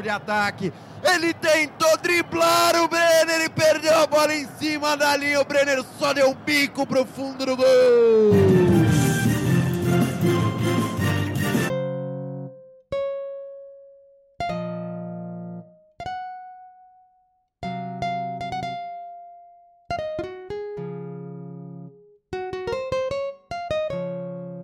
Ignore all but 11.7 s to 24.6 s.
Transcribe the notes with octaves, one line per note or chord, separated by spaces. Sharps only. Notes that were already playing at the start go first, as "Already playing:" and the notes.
Already playing: C#3 F#3 C5
C#5
F5
A#2 F3 D#5
F5
F#5
C3 F#3 F5
F5
F5
F#5
F5
F5
D#5
F4
F#4
G#4
C#3 F3
F#4
F#4
A#4
C5
C5
C#5
F5
D#5
C#3 F3 C#5